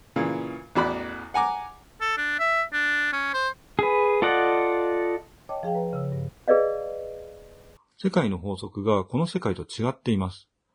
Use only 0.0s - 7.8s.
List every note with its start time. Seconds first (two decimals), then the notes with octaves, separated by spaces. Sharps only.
0.16 A#2 C#3 E3
0.75 A1 E2 F#4 D5 B5
1.34 F#5 G#5 A#5 D6
2.01 A4
2.18 D4
2.40 E5
2.73 D4
3.13 C#4
3.34 C5
3.79 G#4 B4
4.22 F4 A4 D5 D#5 F#5
5.49 C#5 D#5 G5 A5 D6
5.63 F3 G#4 F5 G5
5.75 B4 A#5
5.93 C#3 E6
6.12 G2
6.48 G#4 B4 D5 D#5 F5